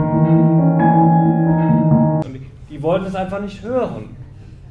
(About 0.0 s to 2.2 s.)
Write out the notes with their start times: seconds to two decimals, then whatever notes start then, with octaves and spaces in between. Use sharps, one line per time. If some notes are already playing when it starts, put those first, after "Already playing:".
Already playing: D#3
0.12 E3
0.35 E3
0.58 C#4
0.79 E3 G#5
1.01 E3
1.25 E3
1.47 D#4
1.69 D#3
1.91 D#3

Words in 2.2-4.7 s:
und die, die wollten es einfach nicht hören.